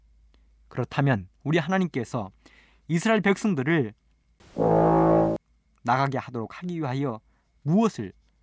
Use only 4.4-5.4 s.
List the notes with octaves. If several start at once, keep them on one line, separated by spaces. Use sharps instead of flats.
A1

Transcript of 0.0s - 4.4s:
그렇다면 우리 하나님께서 이스라엘 백성들을